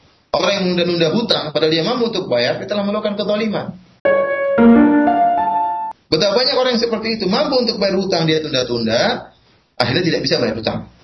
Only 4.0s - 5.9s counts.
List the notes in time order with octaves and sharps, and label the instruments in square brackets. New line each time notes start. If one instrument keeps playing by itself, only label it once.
[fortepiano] C#5
A#3
D4
F5
A5